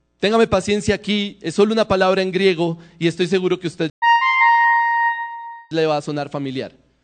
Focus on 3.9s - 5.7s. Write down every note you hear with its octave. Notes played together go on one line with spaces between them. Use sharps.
A#5
C6
A#5